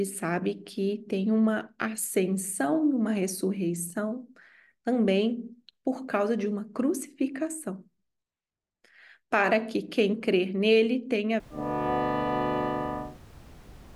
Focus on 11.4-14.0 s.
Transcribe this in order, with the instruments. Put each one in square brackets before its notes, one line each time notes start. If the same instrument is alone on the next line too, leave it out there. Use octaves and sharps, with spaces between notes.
[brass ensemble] D2 B2 B3 D5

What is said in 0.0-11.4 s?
sabe que tem uma ascensão, uma ressurreição também por causa de uma crucificação, para que quem crer nele tenha